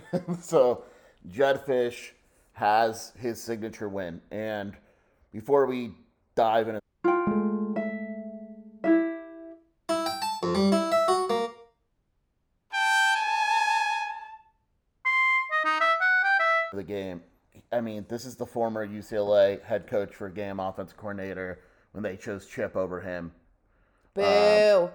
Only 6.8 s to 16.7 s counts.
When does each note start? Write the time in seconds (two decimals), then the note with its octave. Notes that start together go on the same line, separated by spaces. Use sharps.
7.04 F4 G5
7.27 G#3 A3
7.76 E5
8.84 E4 G4 E5
9.89 E4
10.06 G5
10.22 A5
10.43 F2
10.55 G3
10.72 E4
10.92 E5
11.08 F#4
11.30 A#3
12.74 G5 A5
13.16 G#5
15.05 C6
15.51 D#5
15.65 D#4
15.81 E5
16.01 F#5
16.23 G5
16.39 E5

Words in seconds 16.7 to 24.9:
the game, I mean, this is the former UCLA head coach for game offense coordinator when they chose Chip over him. Boo.